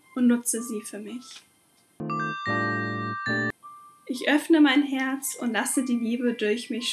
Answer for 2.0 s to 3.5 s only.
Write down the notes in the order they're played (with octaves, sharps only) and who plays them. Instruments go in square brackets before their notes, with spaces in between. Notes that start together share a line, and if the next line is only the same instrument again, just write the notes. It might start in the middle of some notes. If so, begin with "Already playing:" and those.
Already playing: [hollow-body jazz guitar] D#3 A3 C4 F4 A4
[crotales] D6
G6
[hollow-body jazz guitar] A2 G3 D4 F4 A4 [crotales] A#6
[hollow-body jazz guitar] A#2 A3 D4 G4 [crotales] A6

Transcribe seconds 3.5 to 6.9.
Ich öffne mein Herz und lasse die Liebe durch mich